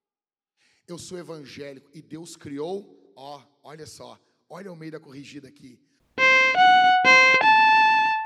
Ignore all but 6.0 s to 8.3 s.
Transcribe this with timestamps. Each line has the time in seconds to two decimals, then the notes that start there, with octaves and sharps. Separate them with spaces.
6.19 C5
6.57 F#5
7.06 C5
7.43 A5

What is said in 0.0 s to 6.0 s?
Eu sou evangélico e Deus criou, ó, olha só, olha o meio da corrigida aqui,